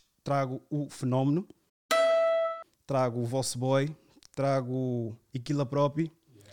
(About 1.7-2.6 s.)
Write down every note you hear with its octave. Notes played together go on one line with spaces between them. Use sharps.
E5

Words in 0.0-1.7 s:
trago o fenómeno,